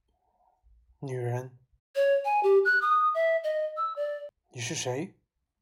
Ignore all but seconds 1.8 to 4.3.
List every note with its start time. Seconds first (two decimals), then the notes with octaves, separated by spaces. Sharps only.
1.96 C#5
2.25 G#5
2.43 G4
2.65 F#6
2.82 D#6
3.14 E5
3.44 D#5
3.77 E6
3.96 D5